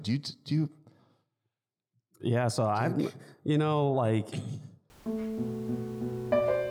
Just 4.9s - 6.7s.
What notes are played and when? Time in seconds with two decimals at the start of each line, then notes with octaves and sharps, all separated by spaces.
5.06 A3
5.38 B2
5.69 B2
6.01 B2
6.32 B2 D5
6.48 C5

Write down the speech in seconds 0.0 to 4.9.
Do you do you? Yeah, so I, you know, like